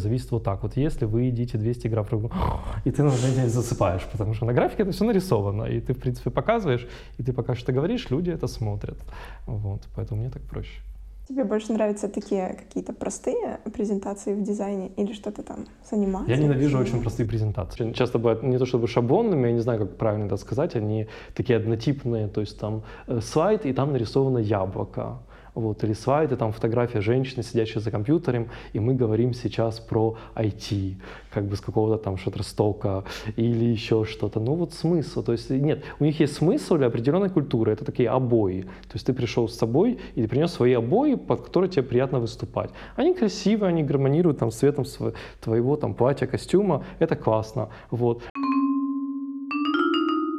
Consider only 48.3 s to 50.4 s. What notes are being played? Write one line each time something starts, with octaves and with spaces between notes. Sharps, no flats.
C#4
C4
C#4
D4
D#4
F4
E4
D#4
D#4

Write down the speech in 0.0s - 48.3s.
зависит вот так. Вот если вы едите 200 грамм фруктов, и ты на день засыпаешь, потому что на графике это все нарисовано, и ты, в принципе, показываешь, и ты пока что говоришь, люди это смотрят. Вот, поэтому мне так проще. Тебе больше нравятся такие какие-то простые презентации в дизайне или что-то там с анимацией? Я ненавижу очень простые презентации. Часто бывают не то чтобы шаблонными, я не знаю, как правильно это сказать, они такие однотипные, то есть там э, слайд, и там нарисовано яблоко вот, или слайды, там фотография женщины, сидящей за компьютером, и мы говорим сейчас про IT, как бы с какого-то там Шаттерстока или еще что-то. Ну вот смысл, то есть нет, у них есть смысл для определенной культуры, это такие обои. То есть ты пришел с собой и ты принес свои обои, под которые тебе приятно выступать. Они красивые, они гармонируют там цветом твоего там платья, костюма, это классно, вот.